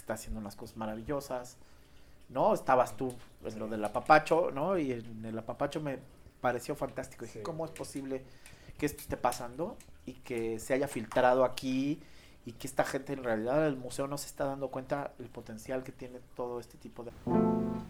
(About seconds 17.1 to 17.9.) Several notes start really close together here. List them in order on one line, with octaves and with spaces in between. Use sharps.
B2 F3 A3